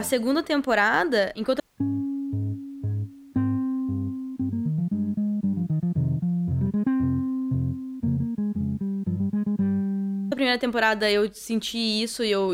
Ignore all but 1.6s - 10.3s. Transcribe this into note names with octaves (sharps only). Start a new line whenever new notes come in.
G#2 C#4
G#2
G#2
G#2 C4
G2
G2 C4
A#3
D#3
F3
G2 G#3
G#3
G2 G3
F3
D#3
F3
F2 C3 D#3
F3
F2 C3
G3
G#3
C4
F2 C3
F2 C3
F2 C#3 A#3
A#3
G#3
F2 C#3 G#3
G3
G2 F3
G3
G#3
G#3
G2 G3